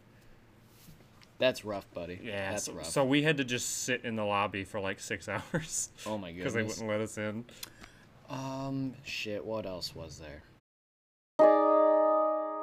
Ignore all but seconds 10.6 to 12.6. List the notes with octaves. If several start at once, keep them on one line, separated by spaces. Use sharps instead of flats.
D#4 G#4 D5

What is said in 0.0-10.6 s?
That's rough, buddy. Yeah. that's so, rough. so we had to just sit in the lobby for like 6 hours oh my goodness! because they wouldn't let us in. Um, shit, what else was there?